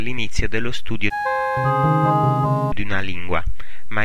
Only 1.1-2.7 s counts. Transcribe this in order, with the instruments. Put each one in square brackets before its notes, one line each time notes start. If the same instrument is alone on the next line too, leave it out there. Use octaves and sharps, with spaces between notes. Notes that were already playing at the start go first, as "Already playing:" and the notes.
Already playing: [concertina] G#5
C5
[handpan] C3
[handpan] C#3 [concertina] G#4
[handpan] D#3
[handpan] C#3 [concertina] G#3
[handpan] C3
[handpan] C#3 [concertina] G#3